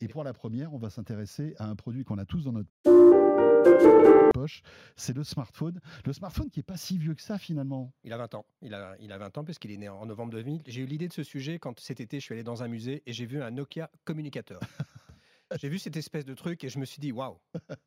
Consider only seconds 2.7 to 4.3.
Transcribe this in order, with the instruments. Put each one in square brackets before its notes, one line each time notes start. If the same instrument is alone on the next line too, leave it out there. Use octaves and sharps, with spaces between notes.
[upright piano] D4 [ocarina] F4
[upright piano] G4
A#4
[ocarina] F4 [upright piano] C5
[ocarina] F4
[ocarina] D#4 [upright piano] A4
[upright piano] A4
[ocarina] D#4 [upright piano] G4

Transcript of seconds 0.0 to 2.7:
Et, pour la première, on va s'intéresser à un produit qu'on a tous dans notre